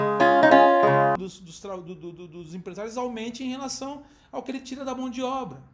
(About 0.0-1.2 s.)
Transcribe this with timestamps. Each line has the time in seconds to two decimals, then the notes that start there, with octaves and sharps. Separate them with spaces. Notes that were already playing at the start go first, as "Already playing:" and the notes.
Already playing: C#3 G#3
0.20 C#4 F4
0.43 D#4
0.51 C#4 F4
0.83 C#3 G#3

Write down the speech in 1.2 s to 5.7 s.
dos, dos, do, do, dos empresários aumente em relação ao que ele tira da mão de obra.